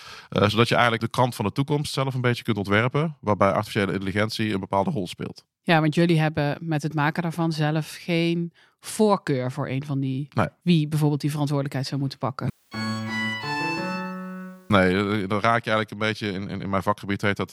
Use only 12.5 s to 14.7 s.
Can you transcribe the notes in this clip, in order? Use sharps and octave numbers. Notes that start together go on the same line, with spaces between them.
A2 C#6
A2 B5
D3 A5
E3
F#3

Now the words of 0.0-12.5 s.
Uh, zodat je eigenlijk de kant van de toekomst zelf een beetje kunt ontwerpen. Waarbij artificiële intelligentie een bepaalde rol speelt. Ja, want jullie hebben met het maken daarvan zelf geen voorkeur voor een van die. Wie bijvoorbeeld die verantwoordelijkheid zou moeten pakken.